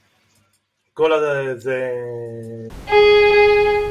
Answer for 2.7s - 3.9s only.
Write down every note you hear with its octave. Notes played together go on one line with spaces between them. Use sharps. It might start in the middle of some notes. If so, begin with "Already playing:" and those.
G#4
G#4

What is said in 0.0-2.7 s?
כל ה... זה,